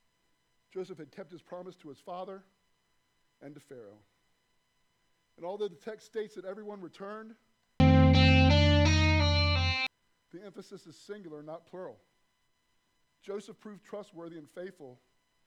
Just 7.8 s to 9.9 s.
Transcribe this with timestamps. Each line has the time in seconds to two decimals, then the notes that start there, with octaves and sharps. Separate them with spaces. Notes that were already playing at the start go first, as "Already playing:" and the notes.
Already playing: F2 D#3 A3 C4
8.14 C4
8.50 D4
8.85 D#4
9.20 D4
9.55 C4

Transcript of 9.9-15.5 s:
the emphasis is singular, not plural. Joseph proved trustworthy and faithful